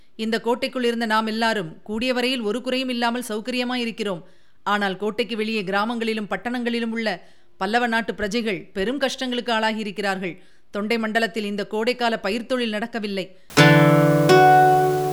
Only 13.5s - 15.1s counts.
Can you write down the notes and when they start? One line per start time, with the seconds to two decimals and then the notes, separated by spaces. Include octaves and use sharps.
13.57 D3 E3 A5
14.29 F#4